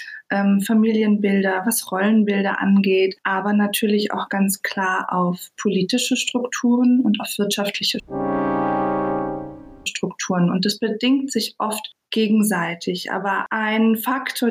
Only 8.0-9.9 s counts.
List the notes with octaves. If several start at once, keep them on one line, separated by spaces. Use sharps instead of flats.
C#3 G3 C4 C#4 D#4 G4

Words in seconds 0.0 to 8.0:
ähm, Familienbilder, was Rollenbilder angeht, aber natürlich auch ganz klar auf politische Strukturen und auf wirtschaftliche